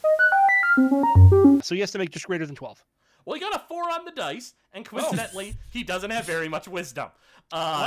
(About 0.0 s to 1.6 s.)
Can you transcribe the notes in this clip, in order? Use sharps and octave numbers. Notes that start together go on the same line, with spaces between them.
D#5
F#6
G5
B6
F6
C4
C#4
A#5
F#2
G4
C#4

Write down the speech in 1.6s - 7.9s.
so he has to make just greater than 12 Well, he got a four on the dice, and coincidentally, he doesn't have very much wisdom. Uh,